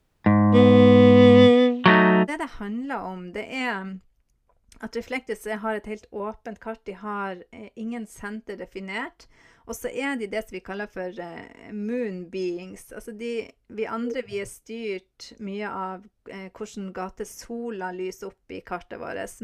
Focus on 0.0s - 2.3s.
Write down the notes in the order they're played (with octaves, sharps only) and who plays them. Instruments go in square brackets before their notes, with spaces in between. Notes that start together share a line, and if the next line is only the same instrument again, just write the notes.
[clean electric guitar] G#2
[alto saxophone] B3
[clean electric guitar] F#3 A3 D#4